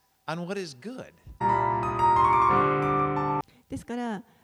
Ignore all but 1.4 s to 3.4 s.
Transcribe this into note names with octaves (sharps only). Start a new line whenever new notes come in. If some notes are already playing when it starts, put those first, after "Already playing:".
Already playing: C2 A#2 G3 A5 A#5
B5
D#6
A#5
C6
C#6
D6
C#6
D3 G3 C4
D6
D6
A5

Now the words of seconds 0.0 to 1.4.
on what is good.